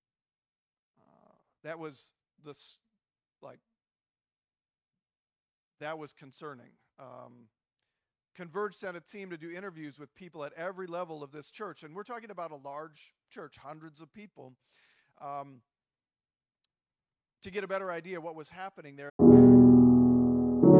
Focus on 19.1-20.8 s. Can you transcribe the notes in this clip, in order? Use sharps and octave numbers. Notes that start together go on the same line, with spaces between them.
E2 B2 G3
D3 F#3 A3